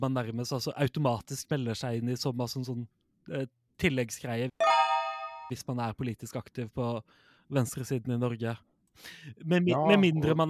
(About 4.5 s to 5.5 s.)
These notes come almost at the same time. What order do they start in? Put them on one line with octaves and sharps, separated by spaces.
E5 D#6 G5 A#5